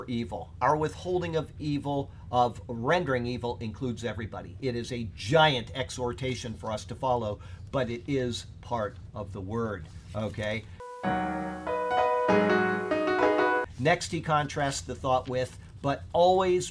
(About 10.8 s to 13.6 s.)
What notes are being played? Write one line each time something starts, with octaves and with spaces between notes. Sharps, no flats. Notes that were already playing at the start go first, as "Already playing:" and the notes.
Already playing: B4
D#2 D#3 F#3 C#5 F#5
B4 D#5
F#5
B4 D#5
G#2 F#3 D#4 G#4
F#4
D#4
F#4
B4
D#4 G#4
F#4 B4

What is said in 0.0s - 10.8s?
evil. Our withholding of evil of rendering evil includes everybody. It is a giant exhortation for us to follow, but it is part of the word. Okay.